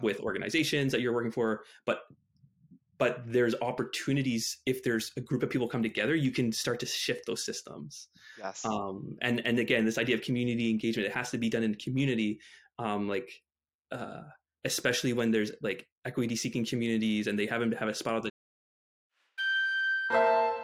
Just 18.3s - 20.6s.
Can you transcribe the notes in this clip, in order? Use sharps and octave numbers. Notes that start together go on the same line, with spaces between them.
G6
A#3 C5 E5 A5